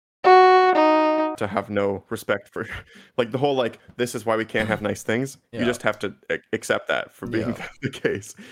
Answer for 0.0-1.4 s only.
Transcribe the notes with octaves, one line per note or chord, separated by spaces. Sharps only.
F#4
D#4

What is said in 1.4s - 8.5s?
to have no respect for like the whole like this is why we can't have nice things. Yeah. You just have to ac- accept that for being Yeah. the case